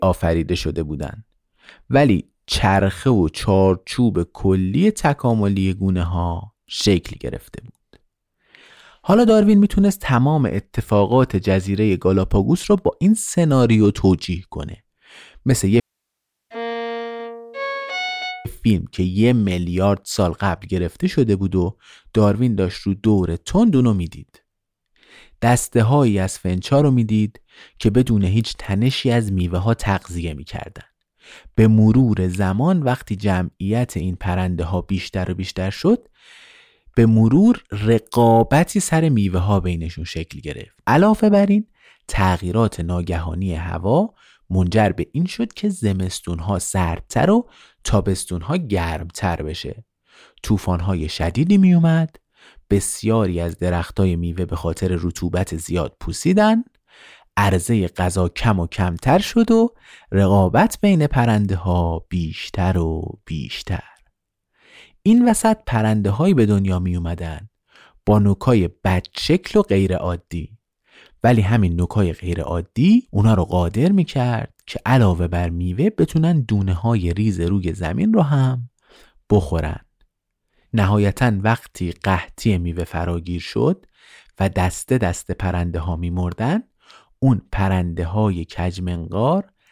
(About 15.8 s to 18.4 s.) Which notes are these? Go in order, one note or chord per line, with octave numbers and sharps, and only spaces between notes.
A#3
C#5
F#5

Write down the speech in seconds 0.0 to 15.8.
آفریده شده بودن ولی چرخه و چارچوب کلی تکاملی گونه ها شکل گرفته بود. حالا داروین می‌تونست تمام اتفاقات جزیره گالاپاگوس رو با این سناریو توجیه کنه. مثل یه